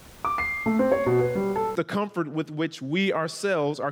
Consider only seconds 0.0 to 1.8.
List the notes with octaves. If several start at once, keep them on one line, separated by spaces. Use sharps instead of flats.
D6
C7
A3
C4
C#5
B2
B4
G3
A4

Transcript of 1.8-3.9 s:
the comfort with which we ourselves are